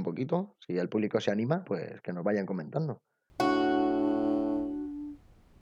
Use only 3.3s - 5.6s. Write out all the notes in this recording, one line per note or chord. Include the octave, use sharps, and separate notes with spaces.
A2 D4 F#4